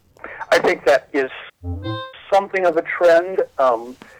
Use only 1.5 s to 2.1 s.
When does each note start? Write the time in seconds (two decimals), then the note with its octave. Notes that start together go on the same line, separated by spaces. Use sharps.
1.63 F2
1.73 G2
1.84 A2 C5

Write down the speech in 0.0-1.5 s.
I think that is